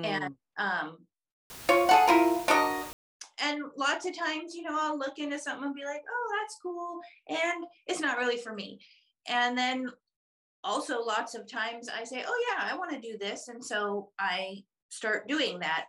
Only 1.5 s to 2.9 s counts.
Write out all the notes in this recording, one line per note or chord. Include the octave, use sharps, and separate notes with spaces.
F4 C#5
G#4 A4 F#5
E4 F4 A#4
D4 F#4 A#4 D#5